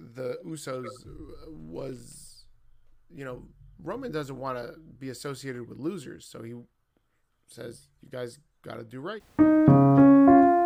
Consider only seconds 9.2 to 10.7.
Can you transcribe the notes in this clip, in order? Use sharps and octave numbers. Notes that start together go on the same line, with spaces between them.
D#4
C#3
C#4
F4